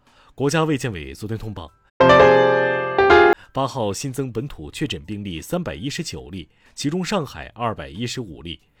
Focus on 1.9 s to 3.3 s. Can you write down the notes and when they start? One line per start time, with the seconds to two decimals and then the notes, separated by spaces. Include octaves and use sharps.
2.00 C3 F3 C5
2.09 D5
2.20 G#4 C5
2.98 G4
3.10 F4 G#4